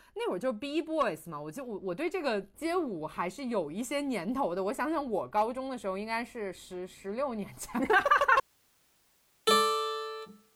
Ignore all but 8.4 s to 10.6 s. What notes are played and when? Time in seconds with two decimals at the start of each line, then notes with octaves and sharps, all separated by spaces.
9.47 A4 D5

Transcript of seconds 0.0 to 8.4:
那会儿就 B boys 嘛，我就我我对这个街舞还是有一些年头的。我想想，我高中的时候应该是十十六年前，